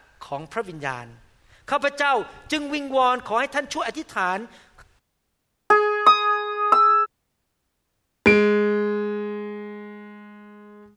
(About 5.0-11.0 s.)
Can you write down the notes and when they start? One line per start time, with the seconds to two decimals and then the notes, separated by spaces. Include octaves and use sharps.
5.70 G#4
6.06 D#6
6.72 E6
8.26 G#3 D7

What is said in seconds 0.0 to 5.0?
ของพระวิญญาณข้าพเจ้าจึงวิงวอนขอให้ท่านช่วยอธิษฐาน